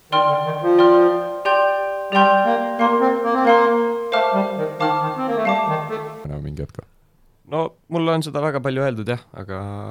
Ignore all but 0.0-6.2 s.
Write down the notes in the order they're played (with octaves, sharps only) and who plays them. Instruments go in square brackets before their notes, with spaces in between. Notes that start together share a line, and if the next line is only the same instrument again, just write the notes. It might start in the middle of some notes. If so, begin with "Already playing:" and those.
[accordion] D#3 [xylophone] D5 G5 C6 F6
[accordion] D3
D#3
F3
[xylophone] D5 G5 C6 F6
G4 D5 G5 C6 G6
[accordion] G3 [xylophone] G4 D5 G5 C6 G6
[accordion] A#3
[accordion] A#3 [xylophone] A#4 F5 C6
[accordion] C4
A#3
C4
[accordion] A#3 [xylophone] A#4 F5 C6
[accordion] A3 [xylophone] C5 F5 A5 D6 F6
[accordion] G3
D#3
[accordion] D#3 [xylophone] C5 F5 A5 D6 F6
[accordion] D#3
C4
A#3
A3
[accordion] G3 [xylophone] F5 A5 D6
[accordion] D#3
A3